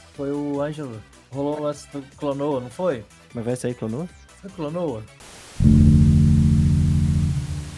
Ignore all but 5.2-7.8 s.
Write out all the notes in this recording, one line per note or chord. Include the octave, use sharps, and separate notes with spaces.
F1 D2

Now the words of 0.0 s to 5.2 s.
Foi o Ângelo. Rolou o lance do Clonoa, não foi? Mas vai sair clonou? Foi Clonoa?